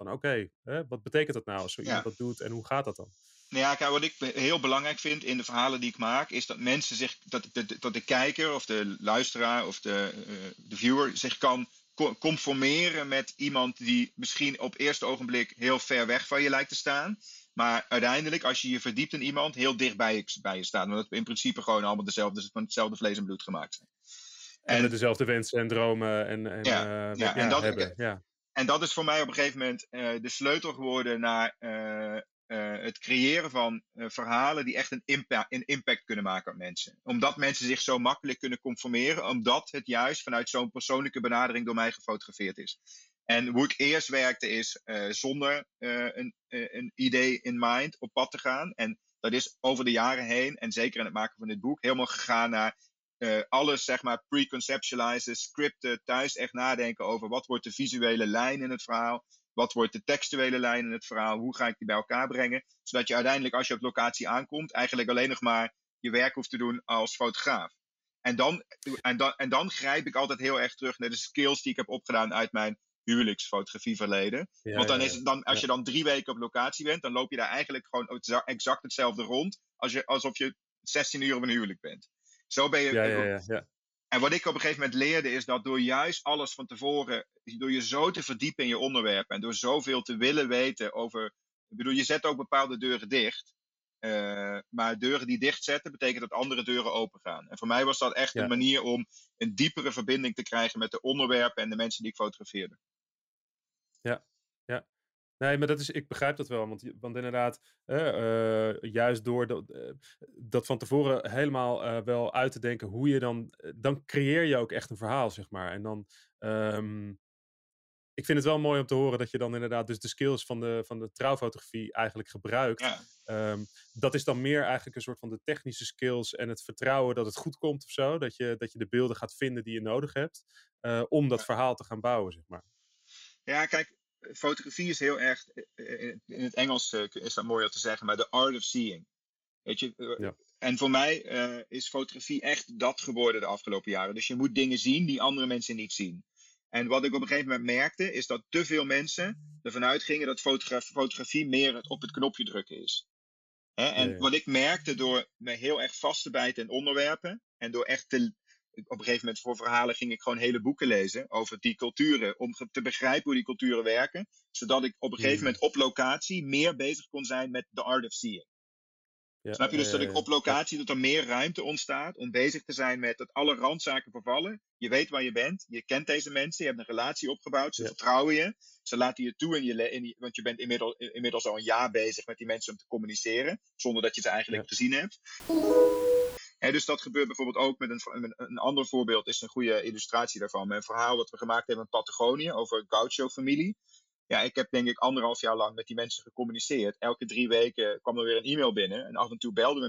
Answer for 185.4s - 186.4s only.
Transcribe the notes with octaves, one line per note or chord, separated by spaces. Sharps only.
E4
D#4
G#4
B4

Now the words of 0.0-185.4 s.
Van oké, wat betekent dat nou als zo iemand dat doet en hoe gaat dat dan? Nou ja, kijk, wat ik heel belangrijk vind in de verhalen die ik maak, is dat mensen zich, dat, de, dat de kijker of de luisteraar of de, uh, de viewer zich kan conformeren met iemand die misschien op eerste ogenblik heel ver weg van je lijkt te staan. Maar uiteindelijk, als je je verdiept in iemand, heel dicht bij je, bij je staat. Omdat we in principe gewoon allemaal dezelfde, van hetzelfde vlees en bloed gemaakt zijn. En, en dezelfde wensen en dromen en, en, ja, uh, ja, en dat, hebben. Ja. En dat is voor mij op een gegeven moment uh, de sleutel geworden naar uh, het creëren van verhalen die echt een impact, impact kunnen maken op mensen. Omdat mensen zich zo makkelijk kunnen conformeren, omdat het juist vanuit zo'n persoonlijke benadering door mij gefotografeerd is. En hoe ik eerst werkte is uh, zonder een, een idee in mind op pad te gaan. En dat is over de jaren heen, en zeker in het maken van dit boek, helemaal gegaan naar alles, zeg maar, preconceptualizen, scripten, thuis echt nadenken over wat wordt de visuele lijn in het verhaal. Wat wordt de textuele lijn in het verhaal? Hoe ga ik die bij elkaar brengen? Zodat je uiteindelijk, als je op locatie aankomt, eigenlijk alleen nog maar je werk hoeft te doen als fotograaf. En dan, en dan, en dan grijp ik altijd heel erg terug naar de skills die ik heb opgedaan uit mijn huwelijksfotografie verleden. Want dan is het dan, als je dan drie weken op locatie bent, dan loop je daar eigenlijk gewoon exact hetzelfde rond. Als je, alsof je 16 uur op een huwelijk bent. Zo ben je. Ja, ja, ja, En wat ik op een gegeven moment leerde is dat door juist alles van tevoren, door je zo te verdiepen in je onderwerp en door zoveel te willen weten over. Ik bedoel, je zet ook bepaalde deuren dicht. Uh, maar deuren die dicht zetten, betekent dat andere deuren open gaan. En voor mij was dat echt een manier om een diepere verbinding te krijgen met de onderwerpen en de mensen die ik fotografeerde. Ja. Nee, maar dat is, ik begrijp dat wel. Want, want inderdaad, uh, juist door dat, uh, dat van tevoren helemaal wel uit te denken hoe je dan. dan creëer je ook echt een verhaal, zeg maar. En dan. Um, ik vind het wel mooi om te horen dat je dan inderdaad dus de skills van de, van de trouwfotografie eigenlijk gebruikt. Ja. Um, dat is dan meer eigenlijk een soort van de technische skills en het vertrouwen dat het goed komt of zo. Dat je, dat je de beelden gaat vinden die je nodig hebt om dat verhaal te gaan bouwen, zeg maar. Ja, kijk, fotografie is heel erg, in het Engels eh, is dat mooi om te zeggen, maar de art of seeing. Weet je, eh, ja. en voor mij uh, is fotografie echt dat geworden de afgelopen jaren. Dus je moet dingen zien die andere mensen niet zien. En wat ik op een gegeven moment merkte, is dat te veel mensen ervan uitgingen dat fotografie, fotografie meer op het knopje drukken is. Hè? En ja, wat ik merkte door me heel erg vast te bijten in onderwerpen en door echt te, op een gegeven moment voor verhalen ging ik gewoon hele boeken lezen over die culturen. Om te begrijpen hoe die culturen werken. Zodat ik op een gegeven hmm. moment op locatie meer bezig kon zijn met the art of seeing. Ja, Snap je dus dat ik op locatie dat er meer ruimte ontstaat om bezig te zijn met dat alle randzaken vervallen. Je weet waar je bent, je kent deze mensen, je hebt een relatie opgebouwd, ze vertrouwen je. Ze laten je toe in je, in want je bent inmiddels, inmiddels al een jaar bezig met die mensen om te communiceren, zonder dat je ze eigenlijk gezien hebt.